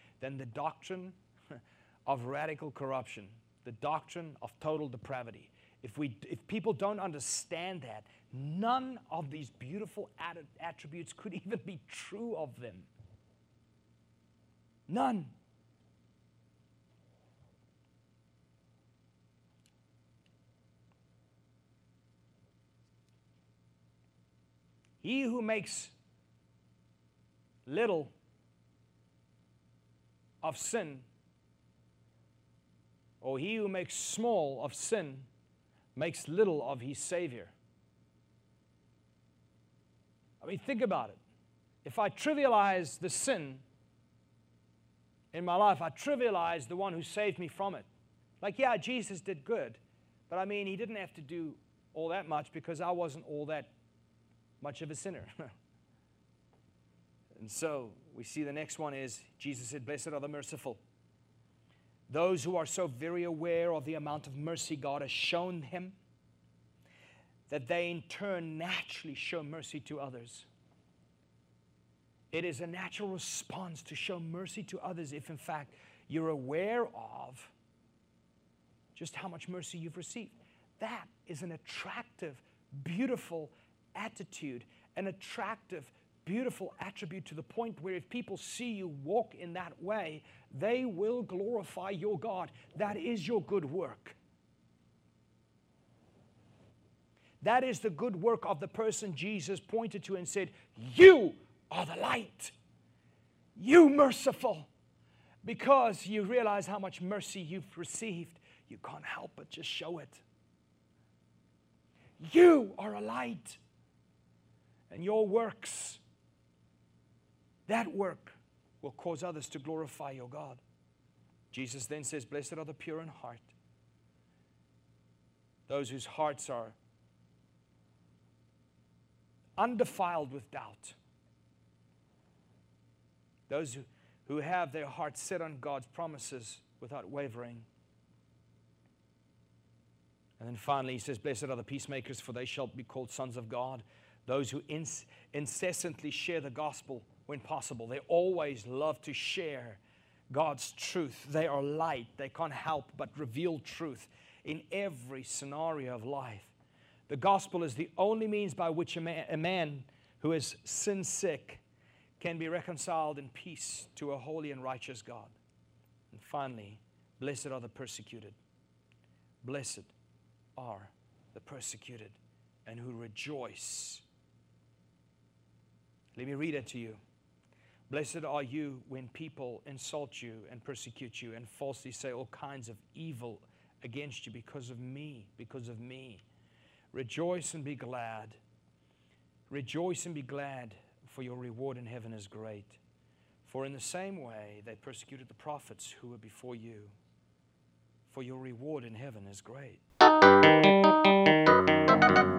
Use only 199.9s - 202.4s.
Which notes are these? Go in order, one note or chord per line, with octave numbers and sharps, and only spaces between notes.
D#4 F#4 A4
G2 G4 B4
D#3
G3
D#4
G3
D#3
F#2 B4 D#5
D#3
G1 C5 E5
D#5 F#5
F#2
D#5 F#5